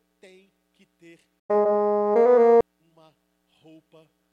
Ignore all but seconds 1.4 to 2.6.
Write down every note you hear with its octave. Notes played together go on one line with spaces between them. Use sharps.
G#3
G#3
A#3
B3
A#3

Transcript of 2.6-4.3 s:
uma roupa